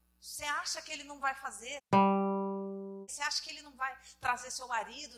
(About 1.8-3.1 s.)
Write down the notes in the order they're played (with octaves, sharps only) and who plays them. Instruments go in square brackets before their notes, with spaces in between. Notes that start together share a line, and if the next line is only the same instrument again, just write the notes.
[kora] G3